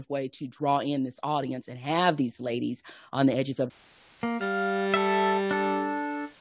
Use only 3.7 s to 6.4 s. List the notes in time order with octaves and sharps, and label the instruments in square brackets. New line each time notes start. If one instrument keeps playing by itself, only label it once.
[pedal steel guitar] A#3
[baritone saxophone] G3 [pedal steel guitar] F5
[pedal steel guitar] A4 E5
D4 A4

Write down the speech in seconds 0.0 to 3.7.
of way to draw in this audience and have these ladies on the edges of